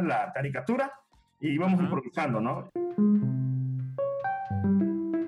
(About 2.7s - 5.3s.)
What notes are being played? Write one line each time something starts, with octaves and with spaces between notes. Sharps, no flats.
F4
G#3
C3
C#5
G5
G2
G3
E4
E4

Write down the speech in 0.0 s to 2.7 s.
la caricatura y íbamos improvisando, ¿no?